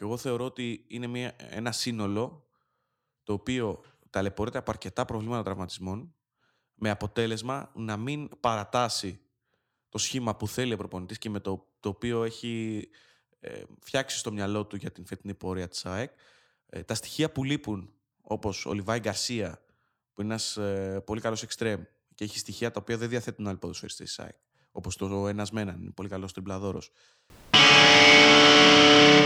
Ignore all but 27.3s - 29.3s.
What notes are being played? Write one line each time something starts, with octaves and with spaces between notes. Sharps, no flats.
D3 C#4